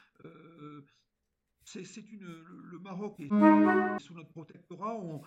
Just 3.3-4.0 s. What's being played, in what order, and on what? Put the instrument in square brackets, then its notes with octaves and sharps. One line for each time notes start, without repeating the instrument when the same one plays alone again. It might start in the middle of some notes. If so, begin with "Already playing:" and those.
Already playing: [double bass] G#3
[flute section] D#4
F#4